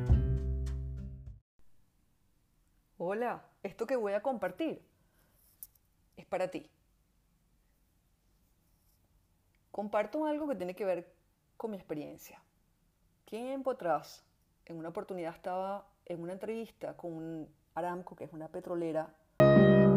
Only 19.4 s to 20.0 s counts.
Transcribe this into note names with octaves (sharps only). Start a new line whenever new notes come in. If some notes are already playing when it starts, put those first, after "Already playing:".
Already playing: C#2 D#5
G3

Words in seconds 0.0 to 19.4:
Hola, esto que voy a compartir es para ti. Comparto algo que tiene que ver con mi experiencia. Tiempo atrás, en una oportunidad estaba en una entrevista con Aramco, que es una petrolera